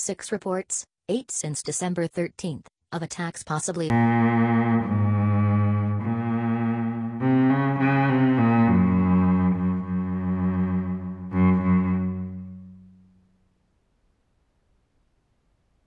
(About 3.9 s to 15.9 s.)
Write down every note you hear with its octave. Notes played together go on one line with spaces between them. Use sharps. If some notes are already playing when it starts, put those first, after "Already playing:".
Already playing: A#2
G#2
A#2
C3
C#3
C#3
C3
A#2
F#2
F#2
F#2
F#2
F#2